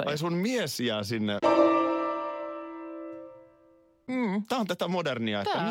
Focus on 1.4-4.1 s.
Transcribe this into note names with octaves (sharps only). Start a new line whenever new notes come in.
E4 C5 D5 A#5 D6